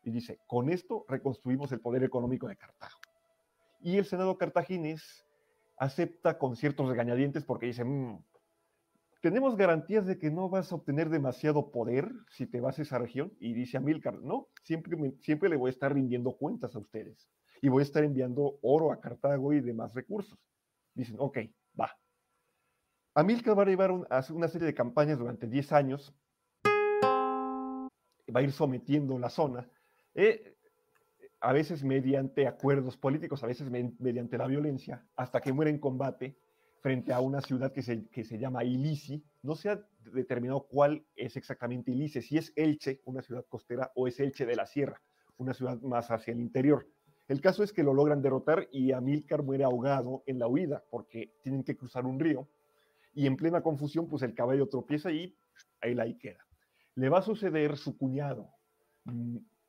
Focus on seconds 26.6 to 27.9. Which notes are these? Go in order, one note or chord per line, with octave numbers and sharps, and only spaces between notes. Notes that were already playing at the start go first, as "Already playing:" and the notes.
G#4
C4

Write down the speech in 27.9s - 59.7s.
va a ir sometiendo la zona eh, a veces mediante acuerdos políticos, a veces mediante la violencia, hasta que muere en combate frente a una ciudad que se, que se llama Ilisi. No se ha determinado cuál es exactamente Ilisi, si es Elche, una ciudad costera, o es Elche de la Sierra, una ciudad más hacia el interior. El caso es que lo logran derrotar y Amílcar muere ahogado en la huida porque tienen que cruzar un río y en plena confusión pues el caballo tropieza y ahí la ahí queda. Le va a suceder su cuñado, mm,